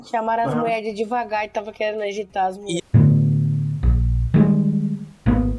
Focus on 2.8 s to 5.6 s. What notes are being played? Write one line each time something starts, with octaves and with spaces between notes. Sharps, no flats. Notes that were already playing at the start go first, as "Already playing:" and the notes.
A2 D3 B3
A#1
D#3 G3 G#3
G#1 A#3 B3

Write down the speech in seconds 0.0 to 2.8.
Chamaram as uhum. mulheres de devagar e tava querendo agitar as mulheres.